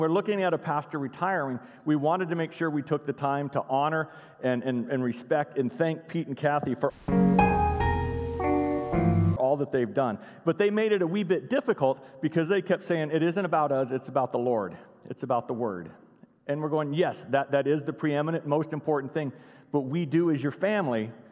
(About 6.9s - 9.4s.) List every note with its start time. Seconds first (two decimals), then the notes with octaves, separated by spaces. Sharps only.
7.08 C#3 F#3 A#3
7.39 D#2 C3 G#4 G5 G#5
7.80 E2 C3 A#4
8.39 D4 F#4
8.92 G2 E3 F3 A3 F4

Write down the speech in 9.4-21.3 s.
all that they've done. But they made it a wee bit difficult because they kept saying, It isn't about us, it's about the Lord, it's about the Word. And we're going, Yes, that, that is the preeminent, most important thing. But we do, as your family,